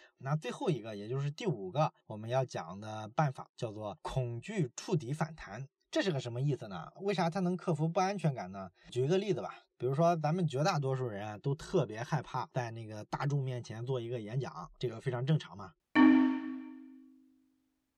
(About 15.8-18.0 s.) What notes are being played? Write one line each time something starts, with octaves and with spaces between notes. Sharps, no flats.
C4 D#4